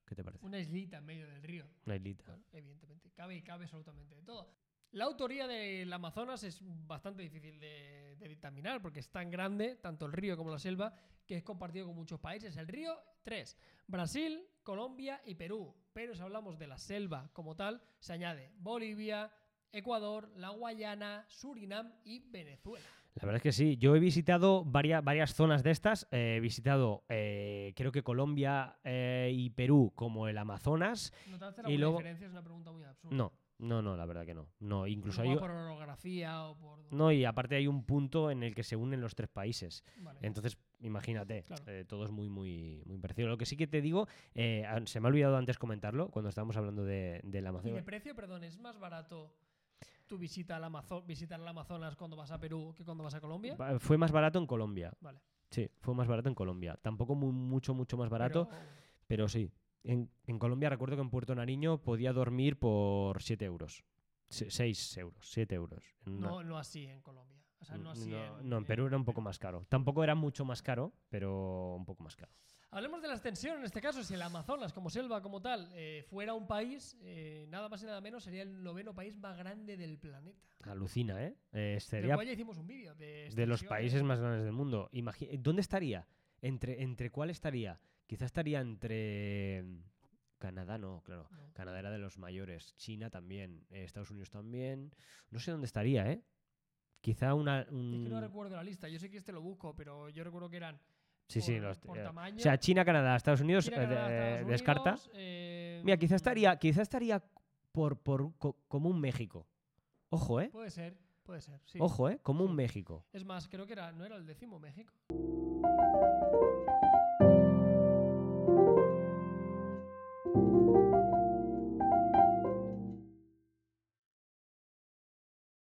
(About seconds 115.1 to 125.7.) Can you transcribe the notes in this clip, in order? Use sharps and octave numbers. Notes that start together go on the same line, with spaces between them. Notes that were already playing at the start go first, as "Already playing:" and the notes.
Already playing: C2 F3
F5
F5
G5
D5
F5
D5
A#4
C5
G5
G5
F5
F2 C3 G3 D5
F4
G4
A#4
C5
F4
C2 A#2 G3 G4
F4
A#4
G4
F5
F5
G5
F5
G5
F5
C5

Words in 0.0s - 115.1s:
¿Qué te parece? Una islita en medio del río. Una islita. Evidentemente. Cabe y cabe absolutamente de todo. La autoría del Amazonas es bastante difícil de, de dictaminar porque es tan grande, tanto el río como la selva, que es compartido con muchos países. El río, tres. Brasil, Colombia y Perú. Pero si hablamos de la selva como tal, se añade Bolivia, Ecuador, la Guayana, Surinam y Venezuela. La verdad es que sí. Yo he visitado varias, varias zonas de estas. Eh, he visitado, eh, creo que Colombia eh, y Perú como el Amazonas. ¿No te hace Y luego- diferencia? Es una pregunta muy absurda. No, no, no, la verdad que no. No, incluso hay... por orografía o por... No, y aparte hay un punto en el que se unen los tres países. Vale. Entonces, imagínate, Claro. eh, todo es muy, muy, muy parecido. Lo que sí que te digo, eh, se me ha olvidado antes comentarlo cuando estábamos hablando de, del Y de Amazonas. precio, perdón, ¿es más barato tu visita al Amazo- visitar el Amazonas cuando vas a Perú que cuando vas a Colombia? Fue más barato en Colombia. Vale. Sí, fue más barato en Colombia. Tampoco mu- mucho, mucho más barato, Pero- pero, sí. En, en Colombia recuerdo que en Puerto Nariño podía dormir por 7 euros. 6 euros, 7 euros. no, no así en Colombia. O sea, no así no, en, no, en Perú era un poco más caro. Tampoco era mucho más caro, pero un poco más caro. Hablemos de la extensión en este caso. Si el Amazonas, como selva, como tal, eh, fuera un país, eh, nada más y nada menos, sería el noveno país más grande del planeta. Alucina, ¿eh? Eh, sería ya hicimos un vídeo de, de los países más grandes del mundo. ¿Dónde estaría? ¿Entre, ¿Entre cuál estaría? Quizá estaría entre... mm, Canadá no, claro. No. Canadá era de los mayores. China también. eh, Estados Unidos también. No sé dónde estaría, ¿eh? Quizá una... Es que no recuerdo la lista. Yo sé que este lo busco, pero yo recuerdo que eran. Sí, sí. por- los- por eh, tamaño. O sea, China, Canadá, Estados Unidos China, eh, Canadá, Estados descarta. Unidos, eh, Mira, quizá estaría, quizá estaría por, por co- como un México. Ojo, ¿eh? Puede ser, puede ser. sí. Ojo, ¿eh? Como un México. Es más, creo que era, no era el décimo México.